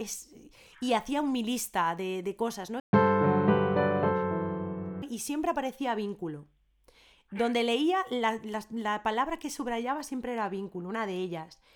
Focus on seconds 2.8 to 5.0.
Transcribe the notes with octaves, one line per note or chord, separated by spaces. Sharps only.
G2 A4 C5
D3 F#3
G2 G4 B4
D3 F#3 B4 D5
F#2 A4 C5
E3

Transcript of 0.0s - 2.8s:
Es... Y hacía un mi lista de, de cosas, ¿no?